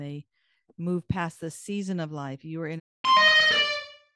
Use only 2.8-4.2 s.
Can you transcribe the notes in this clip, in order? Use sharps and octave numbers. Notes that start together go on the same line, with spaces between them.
C6
D#5
D#5
D#5
D5